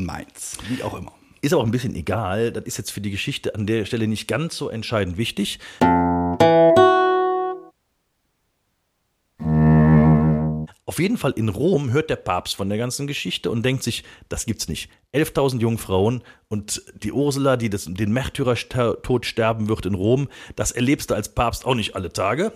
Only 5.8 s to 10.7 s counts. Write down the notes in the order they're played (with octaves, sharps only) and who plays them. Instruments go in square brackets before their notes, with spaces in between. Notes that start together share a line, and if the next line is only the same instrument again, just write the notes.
[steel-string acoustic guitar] F2
E3
F#4
[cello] D#2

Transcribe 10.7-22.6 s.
Auf jeden Fall in Rom hört der Papst von der ganzen Geschichte und denkt sich, das gibt's nicht. 11.000 Jungfrauen und die Ursula, die das, den Märtyrertod sterben wird in Rom, das erlebst du als Papst auch nicht alle Tage.